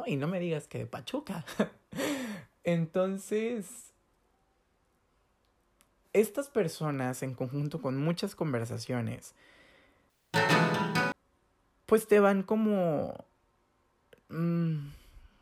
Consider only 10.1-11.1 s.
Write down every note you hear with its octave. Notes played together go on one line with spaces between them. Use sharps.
F#3 A3 C4
C3 E3 F3 G#3 A3 B3
G3
B3 C#4